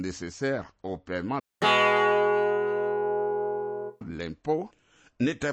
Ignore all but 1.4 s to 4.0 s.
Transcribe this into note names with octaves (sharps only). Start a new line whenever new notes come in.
B2 G#3